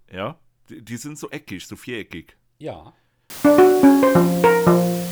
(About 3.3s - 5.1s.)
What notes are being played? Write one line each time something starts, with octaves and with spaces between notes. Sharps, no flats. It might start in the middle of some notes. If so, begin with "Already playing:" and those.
D4
F#4
C#4
C5
F3
A#4
F3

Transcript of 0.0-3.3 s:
Ja? Die, die sind so eckig, so viereckig. Ja.